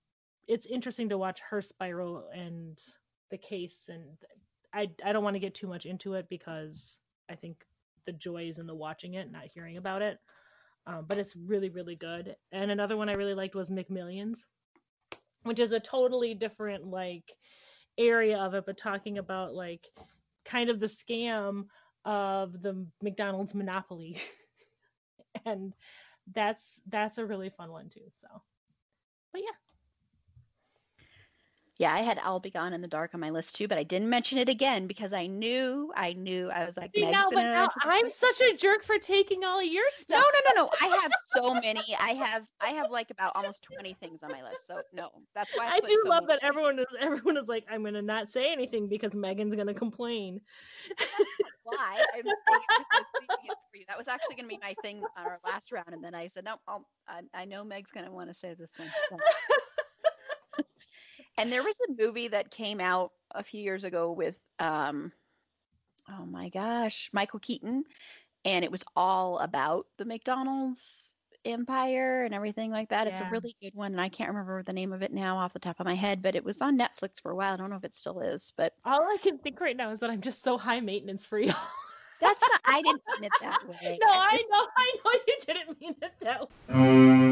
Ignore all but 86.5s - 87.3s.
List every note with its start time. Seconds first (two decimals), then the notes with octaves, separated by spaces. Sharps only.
86.74 C3